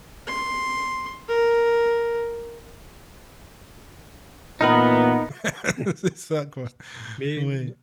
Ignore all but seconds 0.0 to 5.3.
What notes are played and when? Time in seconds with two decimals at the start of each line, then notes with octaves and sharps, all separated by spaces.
0.28 C6
1.29 A#4
4.61 A#2 E3 B3 D#4 A#4 B4